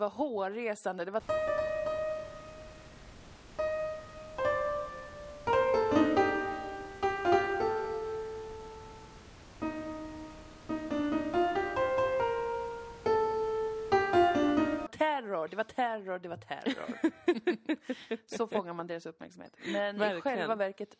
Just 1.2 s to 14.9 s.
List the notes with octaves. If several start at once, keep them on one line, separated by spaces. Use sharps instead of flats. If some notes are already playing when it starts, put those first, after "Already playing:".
D#5
D5
D#5
D#5
D#5
C5
D5
A#4
C5
A4
D4
D#4
G4
G4
F4
G4
A4
D#4
D#4
D4
D#4
F4
G4
C5
C5
A#4
A4
G4
F4
D4
D#4